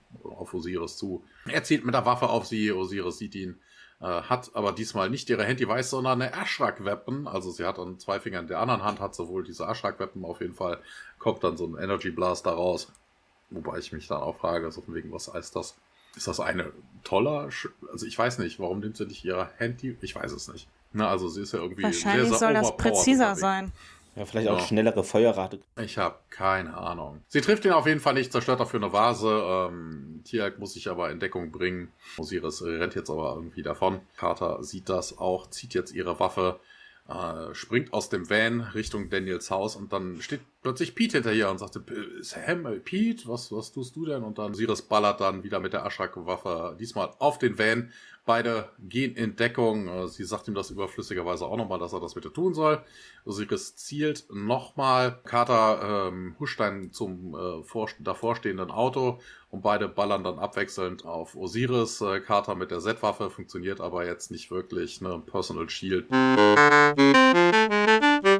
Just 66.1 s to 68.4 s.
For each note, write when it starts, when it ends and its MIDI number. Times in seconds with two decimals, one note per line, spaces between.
66.12 66.34 48
66.36 66.53 44
66.56 66.68 50
66.70 66.88 50
66.98 67.11 49
67.14 67.33 60
67.34 67.51 53
67.52 67.64 57
67.70 67.85 56
67.87 67.96 57
68.02 68.16 62
68.25 68.34 55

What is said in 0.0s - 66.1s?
auf Osiris zu. Er zielt mit der Waffe auf sie, Osiris sieht ihn, äh, hat aber diesmal nicht ihre Handy-Weiß, sondern eine Ashrak-Weapon. Also sie hat an zwei Fingern der anderen Hand, hat sowohl diese Ashrak-Weapon auf jeden Fall, kommt dann so ein Energy Blast daraus. Wobei ich mich dann auch frage, so von wegen, was heißt das? Ist das eine toller, Sch also ich weiß nicht, warum nimmt sie nicht ihre Handy? Ich weiß es nicht. Na, also sie ist ja irgendwie Wahrscheinlich sehr, sehr soll das präziser sein. Ja, vielleicht auch ja. schnellere Feuerrate. Ich habe keine Ahnung. Sie trifft ihn auf jeden Fall nicht, zerstört dafür eine Vase. Ähm, Tiak muss sich aber in Deckung bringen. Osiris rennt jetzt aber irgendwie davon. Carter sieht das auch, zieht jetzt ihre Waffe, äh, springt aus dem Van Richtung Daniels Haus und dann steht plötzlich Pete hinter ihr und sagt, Sam, äh, Pete, was, was tust du denn? Und dann Osiris ballert dann wieder mit der Aschrak-Waffe diesmal auf den Van. Beide gehen in Deckung. Äh, sie sagt ihm das überflüssigerweise auch nochmal, dass er das bitte tun soll. Osiris zielt nochmal. Carter ähm, huscht dann zum äh, vor, davorstehenden Auto und beide ballern dann abwechselnd auf Osiris. Äh, Carter mit der Z-Waffe funktioniert aber jetzt nicht wirklich. Ne? Personal Shield.